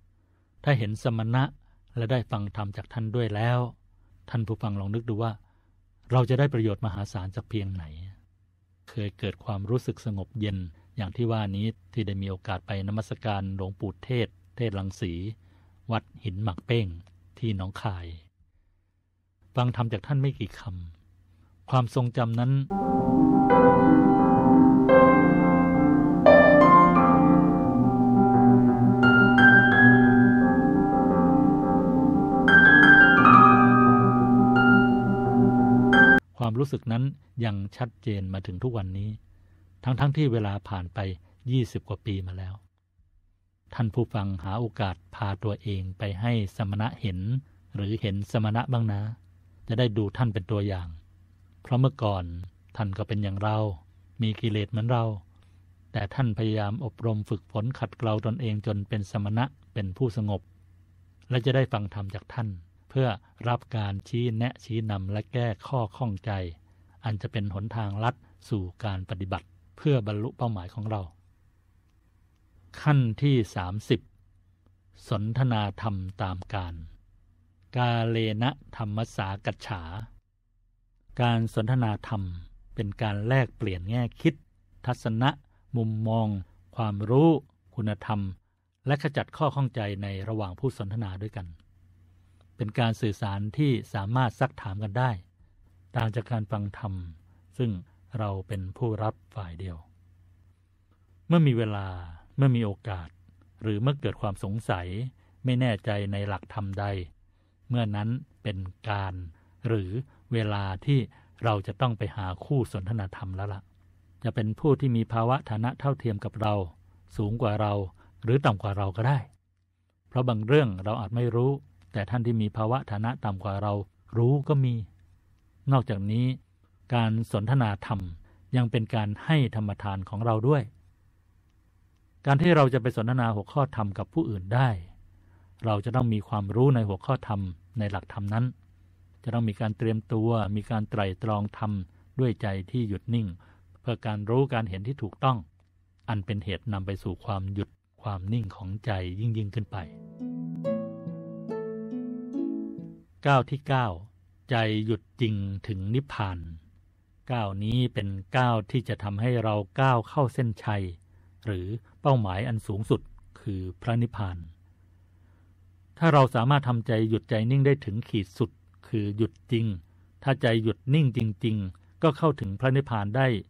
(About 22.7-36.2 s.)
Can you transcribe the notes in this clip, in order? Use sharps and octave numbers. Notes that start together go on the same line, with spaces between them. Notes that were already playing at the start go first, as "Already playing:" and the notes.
Already playing: G3
F2
C3
D#3
G3
F2 B4
C3
D#3
G3
F2
C3
D#3
G3
F2 C5
D3
F3
F2
F2
D3
F3
F2
F2 D5
D3
F3 C6
F2
F2 D6
D3
F3
F2
B2
G3
B2
G3
B2
G3
B2
G3
B2 F6
G3
B2 G6
G3
B2 G#6
G3
B2
G3
F2
D3
G3
F2
F2
D3
G3
F2
F2
D3
G3
F2
F2 G6
D3 G#6
G3 G6
F2 F6
B2 D6
D#6
G3 D6
B2
G3
B2
G3
B2
G3
B2 F6
G3
B2
G3
B2
G3
B2
G3
F2 G6